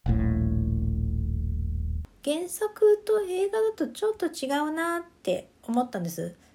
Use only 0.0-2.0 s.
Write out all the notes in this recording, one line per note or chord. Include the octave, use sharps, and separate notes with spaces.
D#1 A#1 A2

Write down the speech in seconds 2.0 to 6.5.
原作と映画だとちょっと違うなって思ったんです。